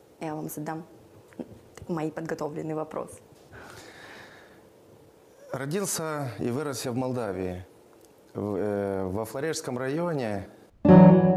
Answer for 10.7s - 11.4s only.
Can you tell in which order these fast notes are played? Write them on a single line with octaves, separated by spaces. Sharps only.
D4 F#3 E3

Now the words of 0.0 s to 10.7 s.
я вам задам мои подготовленные вопросы. Родился и вырос я в Молдавии. В- э, во Флорежском районе,